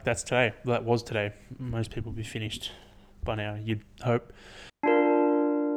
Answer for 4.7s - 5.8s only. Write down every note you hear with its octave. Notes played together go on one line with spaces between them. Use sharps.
D4 F4 A#4